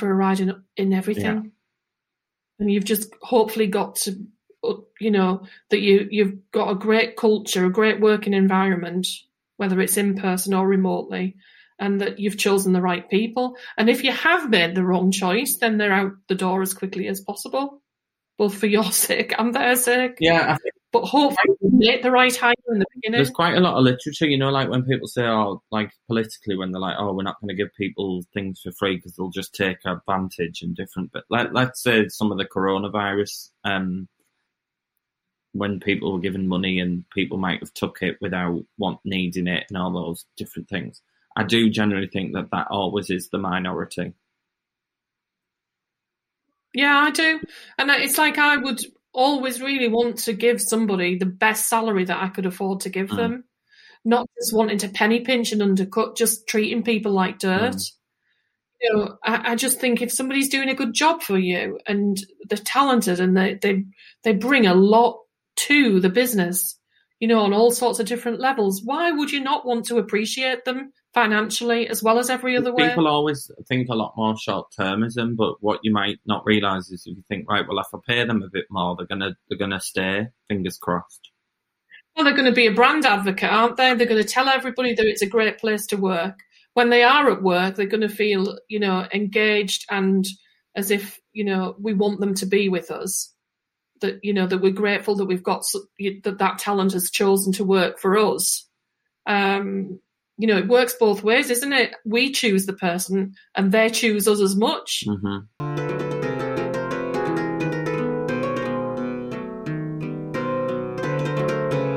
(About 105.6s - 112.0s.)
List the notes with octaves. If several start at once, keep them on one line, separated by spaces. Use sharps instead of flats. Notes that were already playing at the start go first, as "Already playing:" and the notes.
Already playing: D3 F4
A4 B4
F#3 A3
A4 B4
A4
C3 G#4 A#4
G4 A4
F3 A3 G#4 A#4
A#4 C5
C3 B4 C#5
F#4 G#4
E3 G#3
G#4 A#4
D#3 B4
A#4
A4 B4
G#3 B3
B2 C5
C#5
A#4 C5
G#3 B3
B2
F#3 A3
D#3
G3 B3
B2 A#4 C5
F#3 B3
C5
D3 A4 B4
B4
A#4 C5
F#3 A3
A#4 C5
C#3 A4 B4